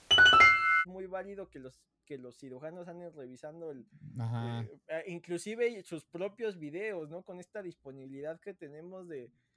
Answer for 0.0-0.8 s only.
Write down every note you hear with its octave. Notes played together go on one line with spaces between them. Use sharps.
F#7
F#6
F#7
E6
C7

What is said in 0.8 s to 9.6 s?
muy válido que los que los cirujanos anden revisando el eh, eh, inclusive sus propios videos, ¿no? Con esta disponibilidad que tenemos de,